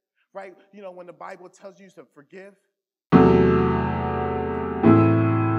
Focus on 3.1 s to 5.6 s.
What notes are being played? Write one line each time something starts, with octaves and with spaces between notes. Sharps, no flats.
E2 C3 F#3 A3
A2 E3 C4 E4 G#4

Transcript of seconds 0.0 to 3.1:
Right? You know, when the Bible tells you to forgive